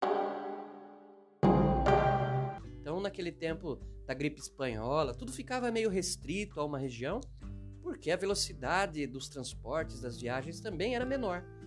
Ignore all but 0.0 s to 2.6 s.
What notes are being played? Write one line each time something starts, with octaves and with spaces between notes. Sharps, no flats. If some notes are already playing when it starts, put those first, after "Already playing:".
D3 G3 G#3 F#5 G5
A#1 D3 G3 C4 E4 G#4
C3 G#3 G4 D5 F6